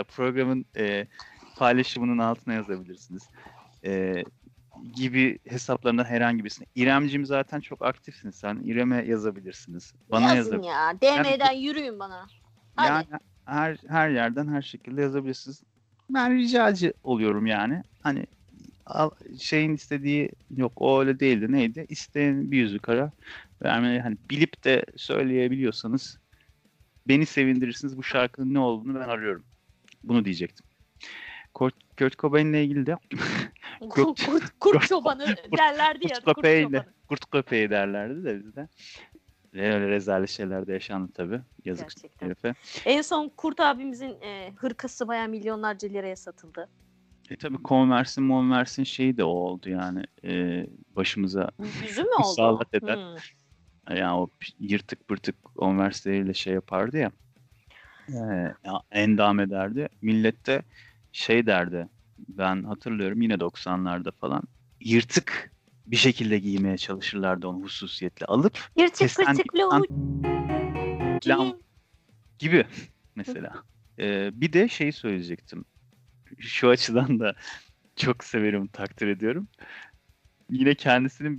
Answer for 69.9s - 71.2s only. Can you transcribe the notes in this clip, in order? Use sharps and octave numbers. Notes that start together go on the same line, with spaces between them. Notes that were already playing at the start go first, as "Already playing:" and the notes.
Already playing: D#2 C#3 F#3
F4 G#4
D#4 F#4
F#4 A#4
C3 F3 F4 G#4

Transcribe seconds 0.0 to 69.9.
programın e, paylaşımının altına yazabilirsiniz. E, gibi hesaplarından herhangi birisine. İremcim zaten çok aktifsin sen. İrem'e yazabilirsiniz. Bana Yazın yazabilirsiniz. ya. DM'den yürüyün bana. Hadi. Yani her her yerden her şekilde yazabilirsiniz. Ben ricacı oluyorum yani. Hani şeyin istediği yok o öyle değildi neydi? İsteyen bir yüzü kara vermeli. Hani bilip de söyleyebiliyorsanız beni sevindirirsiniz. Bu şarkının ne olduğunu ben arıyorum. Bunu diyecektim. Kurt, Kurt Cobain'le ilgili de Kurt, kurt, kurt çobanı derlerdi ya. kurt Kurt köpeğiyle çobanı. kurt köpeği derlerdi de bizde. Ve öyle rezalet şeyler de yaşandı tabii. Yazık Gerçekten. herife. En son Kurt abimizin e, hırkası bayağı milyonlarca liraya satıldı. E tabii Converse'in Monverse'in şeyi de o oldu yani e, başımıza Yüzü mü oldu? Eder. Hmm. yani o yırtık pırtık Converse'leriyle şey yapardı ya, e, ya endam ederdi. Millet de şey derdi ben hatırlıyorum yine 90'larda falan yırtık bir şekilde giymeye çalışırlardı onu hususiyetle alıp Yırtık Kesen pırtık insan loğu